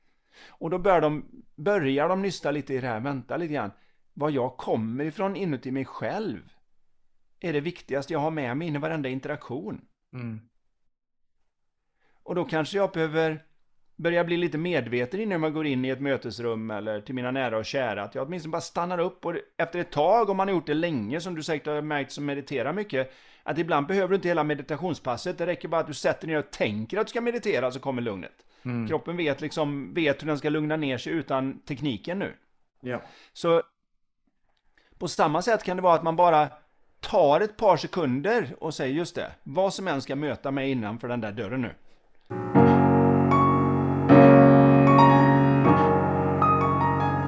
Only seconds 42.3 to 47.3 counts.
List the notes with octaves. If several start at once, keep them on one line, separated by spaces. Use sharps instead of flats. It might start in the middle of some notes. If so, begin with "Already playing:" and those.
Already playing: A#1 G#2 F#3
F#1 F#2 F#3 A#3
C#6
C#2 C#3 F#3 A#3 C#4
C#6
A#5
G#5
A#5
F#1 F#2 D#3 C#6
D#6
C#6
A#5
G#5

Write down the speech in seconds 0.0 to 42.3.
Och då börjar de, börjar de nysta lite i det här, vänta lite grann. Vad jag kommer ifrån inuti mig själv är det viktigaste jag har med mig in i varenda interaktion. Mm. Och då kanske jag behöver börja bli lite medveten innan man går in i ett mötesrum eller till mina nära och kära. Att jag åtminstone bara stannar upp och efter ett tag, om man har gjort det länge, som du säkert har märkt som mediterar mycket, att ibland behöver du inte hela meditationspasset. Det räcker bara att du sätter ner och tänker att du ska meditera så kommer lugnet. Mm. Kroppen vet liksom, vet hur den ska lugna ner sig utan tekniken nu. Ja. Så på samma sätt kan det vara att man bara tar ett par sekunder och säger just det, vad som än ska möta mig innanför den där dörren nu.